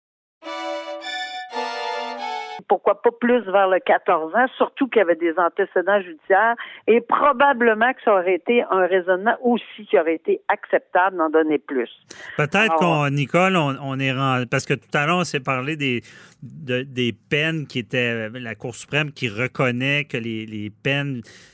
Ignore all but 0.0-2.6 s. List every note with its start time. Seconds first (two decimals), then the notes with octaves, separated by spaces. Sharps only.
0.43 E4 D5 F#5
1.01 F#5 A6 D7
1.52 B3 A#4 D5 F5 A5
2.18 A4 F#5 G#5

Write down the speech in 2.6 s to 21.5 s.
Pourquoi pas plus vers le 14 ans? Surtout qu'il y avait des antécédents judiciaires et probablement que ça aurait été un raisonnement aussi qui aurait été acceptable d'en donner plus. Peut-être qu'on, Nicole, on, on est rendu. Parce que tout à l'heure, on s'est parlé des, de- des peines qui étaient. La Cour suprême qui reconnaît que les, les peines